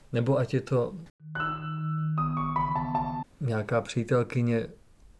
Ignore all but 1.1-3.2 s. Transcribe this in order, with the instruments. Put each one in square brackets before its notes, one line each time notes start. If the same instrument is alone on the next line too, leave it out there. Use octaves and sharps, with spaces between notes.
[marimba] D#3
[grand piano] F#6
[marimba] D#4 [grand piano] E6
[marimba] D#3
D#3
D#3
[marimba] B3 [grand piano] D#6
[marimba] E3 [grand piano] C#6
[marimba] C#3 [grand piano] B5
[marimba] B3 [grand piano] A5
[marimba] B3 [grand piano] A5